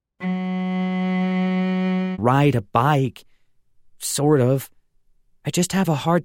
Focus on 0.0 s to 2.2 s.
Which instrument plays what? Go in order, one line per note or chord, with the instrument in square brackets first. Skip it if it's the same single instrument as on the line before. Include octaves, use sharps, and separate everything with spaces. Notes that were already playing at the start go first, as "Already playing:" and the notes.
[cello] F#3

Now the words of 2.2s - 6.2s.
ride a bike. Sort of. I just have a hard